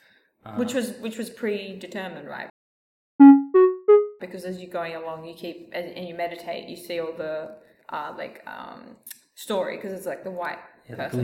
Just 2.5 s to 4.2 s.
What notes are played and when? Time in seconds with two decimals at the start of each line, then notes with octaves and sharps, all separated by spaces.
3.20 C#4
3.54 F#4
3.88 G#4